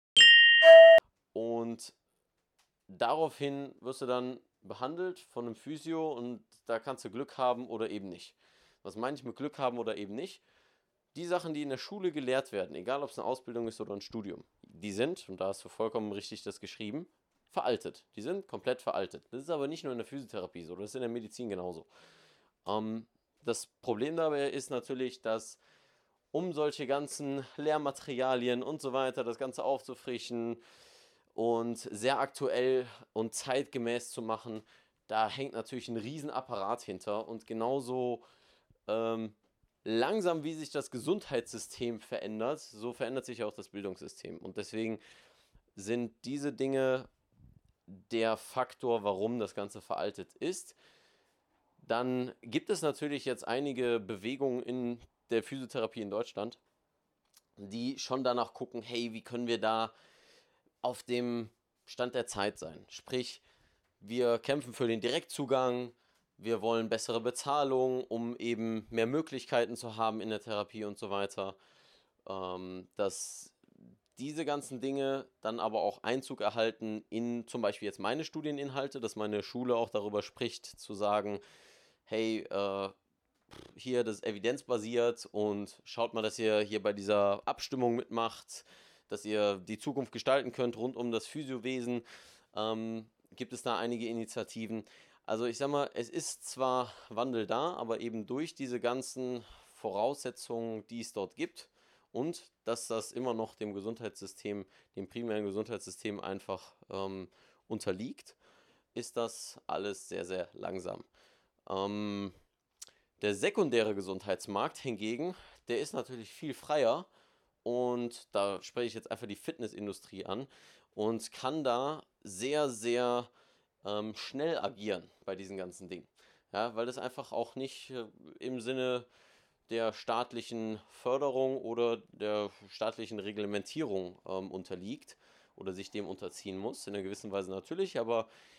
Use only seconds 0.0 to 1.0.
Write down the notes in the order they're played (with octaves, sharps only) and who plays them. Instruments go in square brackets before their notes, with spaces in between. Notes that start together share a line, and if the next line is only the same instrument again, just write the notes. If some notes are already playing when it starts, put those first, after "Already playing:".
[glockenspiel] A#6 F7 G7
[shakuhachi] E5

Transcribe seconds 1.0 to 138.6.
Und daraufhin wirst du dann behandelt von einem Physio und da kannst du Glück haben oder eben nicht. Was meine ich mit Glück haben oder eben nicht? Die Sachen, die in der Schule gelehrt werden, egal ob es eine Ausbildung ist oder ein Studium, die sind, und da hast du vollkommen richtig das geschrieben, veraltet. Die sind komplett veraltet. Das ist aber nicht nur in der Physiotherapie so, das ist in der Medizin genauso. Ähm, das Problem dabei ist natürlich, dass um solche ganzen Lehrmaterialien und so weiter, das Ganze aufzufrischen, und sehr aktuell und zeitgemäß zu machen, da hängt natürlich ein Riesenapparat hinter und genauso ähm, langsam wie sich das Gesundheitssystem verändert, so verändert sich auch das Bildungssystem und deswegen sind diese Dinge der Faktor, warum das Ganze veraltet ist. Dann gibt es natürlich jetzt einige Bewegungen in der Physiotherapie in Deutschland, die schon danach gucken, hey, wie können wir da auf dem Stand der Zeit sein. Sprich, wir kämpfen für den Direktzugang, wir wollen bessere Bezahlung, um eben mehr Möglichkeiten zu haben in der Therapie und so weiter. Ähm, dass diese ganzen Dinge dann aber auch Einzug erhalten in zum Beispiel jetzt meine Studieninhalte, dass meine Schule auch darüber spricht, zu sagen, hey, äh, hier das ist evidenzbasiert und schaut mal, dass ihr hier bei dieser Abstimmung mitmacht dass ihr die Zukunft gestalten könnt rund um das Physiowesen. Ähm, gibt es da einige Initiativen. Also ich sag mal, es ist zwar Wandel da, aber eben durch diese ganzen Voraussetzungen, die es dort gibt und dass das immer noch dem Gesundheitssystem, dem primären Gesundheitssystem einfach ähm, unterliegt, ist das alles sehr, sehr langsam. Ähm, der sekundäre Gesundheitsmarkt hingegen, der ist natürlich viel freier und da spreche ich jetzt einfach die Fitnessindustrie an und kann da sehr, sehr ähm, schnell agieren bei diesen ganzen Dingen. Ja, weil das einfach auch nicht äh, im Sinne der staatlichen Förderung oder der staatlichen Reglementierung ähm, unterliegt oder sich dem unterziehen muss, in einer gewissen Weise natürlich, aber